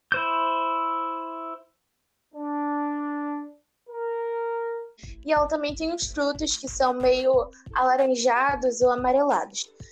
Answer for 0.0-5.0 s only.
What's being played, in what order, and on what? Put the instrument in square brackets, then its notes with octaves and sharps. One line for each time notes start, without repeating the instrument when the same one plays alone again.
[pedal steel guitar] E4 C5 G6
[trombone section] D4
A#4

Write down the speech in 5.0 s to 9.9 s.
e ela também tem os frutos que são meio alaranjados ou amarelados.